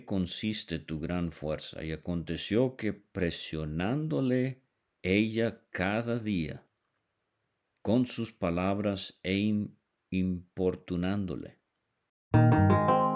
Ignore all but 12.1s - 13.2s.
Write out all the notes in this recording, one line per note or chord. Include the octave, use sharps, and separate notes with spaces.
A#2 D#3
D#3
G2
G#3
C4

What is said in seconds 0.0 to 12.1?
consiste tu gran fuerza. Y aconteció que presionándole ella cada día con sus palabras e importunándole,